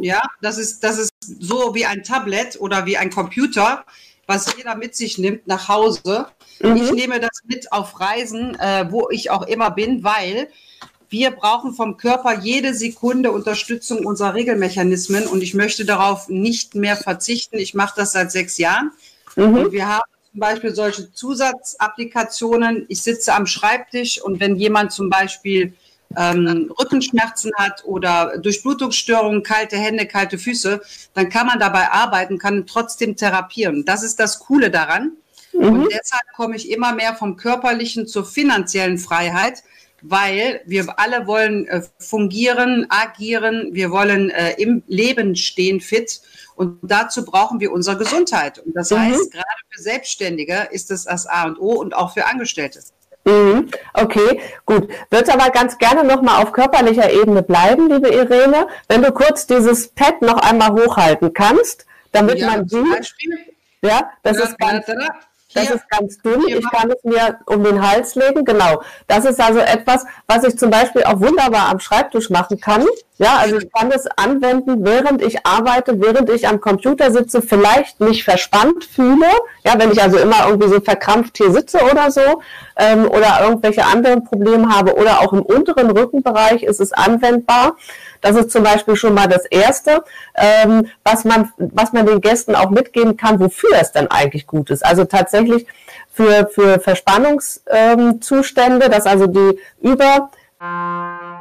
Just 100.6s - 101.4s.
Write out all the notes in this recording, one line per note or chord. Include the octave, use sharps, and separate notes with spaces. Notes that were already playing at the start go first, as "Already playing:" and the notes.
Already playing: F3
F3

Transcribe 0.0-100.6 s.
Ja, das ist, das ist so wie ein Tablet oder wie ein Computer, was jeder mit sich nimmt nach Hause. Mhm. Ich nehme das mit auf Reisen, äh, wo ich auch immer bin, weil wir brauchen vom Körper jede Sekunde Unterstützung unserer Regelmechanismen und ich möchte darauf nicht mehr verzichten. Ich mache das seit sechs Jahren mhm. und wir haben zum Beispiel solche Zusatzapplikationen. Ich sitze am Schreibtisch und wenn jemand zum Beispiel ähm, Rückenschmerzen hat oder Durchblutungsstörungen, kalte Hände, kalte Füße, dann kann man dabei arbeiten, kann trotzdem therapieren. Das ist das Coole daran. Mhm. Und deshalb komme ich immer mehr vom körperlichen zur finanziellen Freiheit, weil wir alle wollen äh, fungieren, agieren, wir wollen äh, im Leben stehen fit und dazu brauchen wir unsere Gesundheit. Und das mhm. heißt, gerade für Selbstständige ist es das A und O und auch für Angestellte. Mhm. Okay, gut. Würde aber ganz gerne nochmal auf körperlicher Ebene bleiben, liebe Irene. Wenn du kurz dieses Pad noch einmal hochhalten kannst, damit ja, man sieht. Ja, das ist ganz, das ist ganz dünn. Ich kann es mir um den Hals legen. Genau. Das ist also etwas, was ich zum Beispiel auch wunderbar am Schreibtisch machen kann. Ja, also ich kann es anwenden, während ich arbeite, während ich am Computer sitze, vielleicht mich verspannt fühle. Ja, wenn ich also immer irgendwie so verkrampft hier sitze oder so, ähm, oder irgendwelche anderen Probleme habe oder auch im unteren Rückenbereich ist es anwendbar. Das ist zum Beispiel schon mal das Erste, ähm, was man, was man den Gästen auch mitgeben kann, wofür es dann eigentlich gut ist. Also tatsächlich für, für Verspannungszustände, dass also die über,